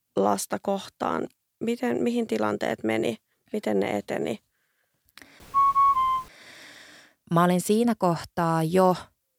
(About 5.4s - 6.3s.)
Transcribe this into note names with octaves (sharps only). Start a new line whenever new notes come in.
C#6
C#6
C6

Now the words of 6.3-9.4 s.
Mä olin siinä kohtaa jo